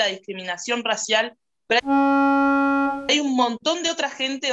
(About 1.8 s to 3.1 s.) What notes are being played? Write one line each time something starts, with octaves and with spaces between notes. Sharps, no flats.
C#4